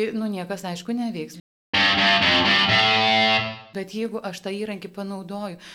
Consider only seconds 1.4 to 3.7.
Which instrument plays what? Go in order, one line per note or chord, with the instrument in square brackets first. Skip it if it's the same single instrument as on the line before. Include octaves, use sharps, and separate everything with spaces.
[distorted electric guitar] G2
G2
F2
G2
A2